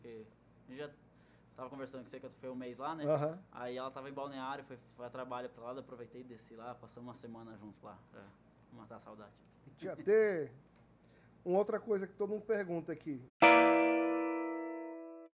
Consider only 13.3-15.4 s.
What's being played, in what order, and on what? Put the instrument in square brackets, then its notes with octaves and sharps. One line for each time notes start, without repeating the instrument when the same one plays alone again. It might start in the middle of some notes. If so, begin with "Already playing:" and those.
[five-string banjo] A#3 [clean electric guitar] E4 B4 D5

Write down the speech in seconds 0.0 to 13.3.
Que a gente já tava conversando com você que eu fui um mês lá, né? Aham. Aí ela tava em balneário, foi, foi a trabalho pra lá, aproveitei e desci lá, passamos uma semana junto lá, pra matar a saudade. Tia T. Uma outra coisa que todo mundo pergunta aqui.